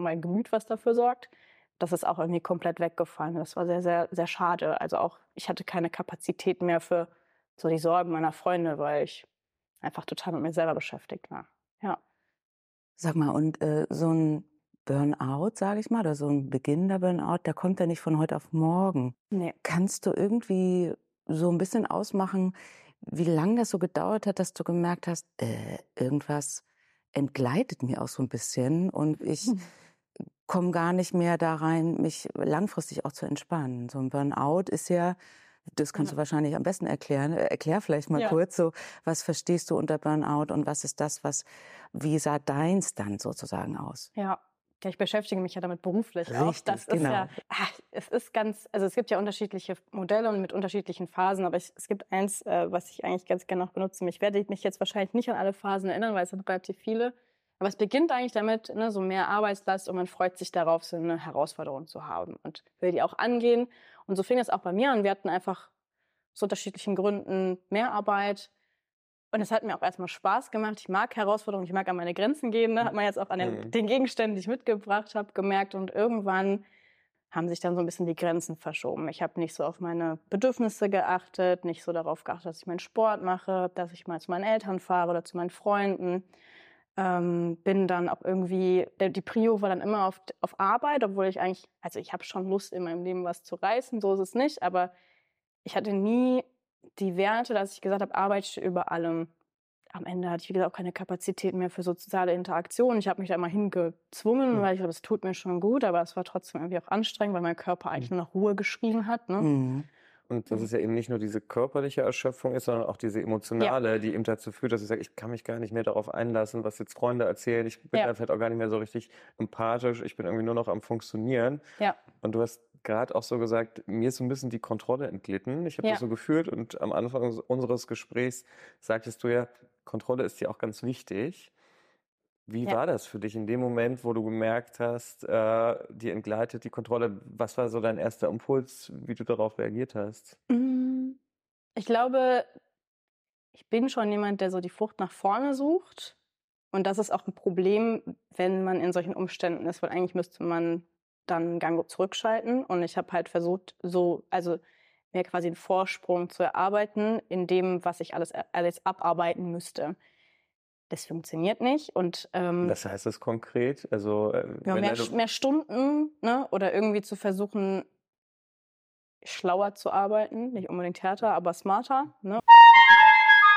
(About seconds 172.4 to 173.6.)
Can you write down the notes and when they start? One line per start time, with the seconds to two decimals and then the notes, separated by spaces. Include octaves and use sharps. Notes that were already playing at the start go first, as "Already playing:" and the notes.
172.48 A#5
172.73 C6
172.87 G#6
172.98 A5
173.12 C7
173.27 G#6
173.42 D#6